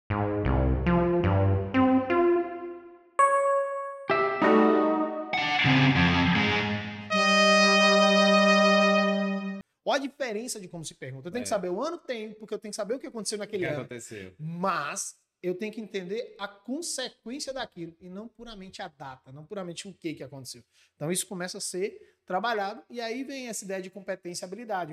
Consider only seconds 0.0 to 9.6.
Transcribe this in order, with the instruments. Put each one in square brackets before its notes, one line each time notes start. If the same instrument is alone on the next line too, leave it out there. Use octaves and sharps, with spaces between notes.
[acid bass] G#2
C2
F3
G2
C4
F4
[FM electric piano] C#5
[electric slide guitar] G4 E5
[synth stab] G3 A3 F#4 [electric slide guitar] D#4
[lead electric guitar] D4 F#5
C#3 C4
F2
G#2 G#3
[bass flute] G3 [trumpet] D#5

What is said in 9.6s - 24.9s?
Olha a diferença de como se pergunta. Eu tenho é. que saber o ano, tem, porque eu tenho que saber o que aconteceu naquele o que ano. Aconteceu. Mas eu tenho que entender a consequência daquilo e não puramente a data, não puramente o que, que aconteceu. Então isso começa a ser trabalhado e aí vem essa ideia de competência e habilidade.